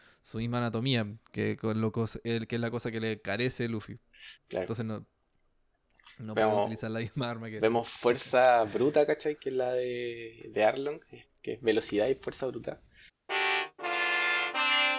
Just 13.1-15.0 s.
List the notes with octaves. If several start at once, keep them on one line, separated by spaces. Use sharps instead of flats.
D3 D#3 F#4 G4
E2 D3 F4
C4 D4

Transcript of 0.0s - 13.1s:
su misma anatomía, que, con lo que es la cosa que le carece Luffy. Claro. Entonces no, no Vemos- puede utilizar la misma arma que... Vemos fuerza bruta, ¿cachai? Que es la de, de Arlong, que es velocidad y fuerza bruta.